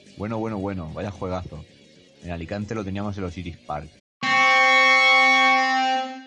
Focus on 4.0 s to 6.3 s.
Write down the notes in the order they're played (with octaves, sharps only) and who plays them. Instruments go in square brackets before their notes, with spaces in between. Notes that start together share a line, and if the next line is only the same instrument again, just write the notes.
[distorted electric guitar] C4 [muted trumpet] C#6